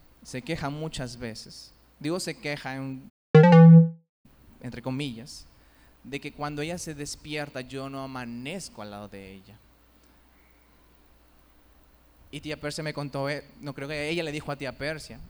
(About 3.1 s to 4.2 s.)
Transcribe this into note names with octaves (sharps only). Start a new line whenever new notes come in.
D#3
F3
E3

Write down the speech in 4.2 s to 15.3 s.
entre comillas, de que cuando ella se despierta yo no amanezco al lado de ella. Y tía Persia me contó, eh, no creo que ella le dijo a tía Persia,